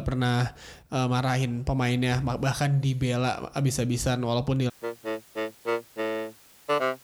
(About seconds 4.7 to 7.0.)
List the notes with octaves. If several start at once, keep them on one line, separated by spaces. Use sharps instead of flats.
A#2
A2
A2
A#2
A2
D3
C3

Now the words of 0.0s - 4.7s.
pernah eh, marahin pemainnya bah- bahkan dibela abis-abisan walaupun di